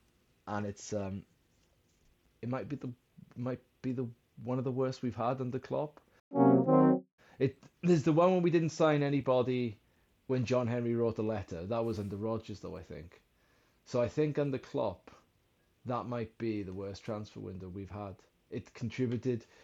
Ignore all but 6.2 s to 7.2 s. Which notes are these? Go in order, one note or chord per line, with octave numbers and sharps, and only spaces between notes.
C3 F#3 A#3 C#4
D#3 F#3 C4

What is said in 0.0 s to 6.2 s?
and it's um it might be the might be the one of the worst we've had under Klopp.